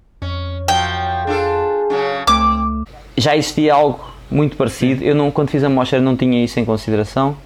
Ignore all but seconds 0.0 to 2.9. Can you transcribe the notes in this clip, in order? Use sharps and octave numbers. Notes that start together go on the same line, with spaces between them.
F2 C#4
F#2 F3 F#3 G5
D4 F4 G#4 A4
C#3 F#3 C#4
C#2 A3 C4 D6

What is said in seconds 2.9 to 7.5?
já existia algo muito parecido. Eu não, quando fiz a Mosher não tinha isso em consideração.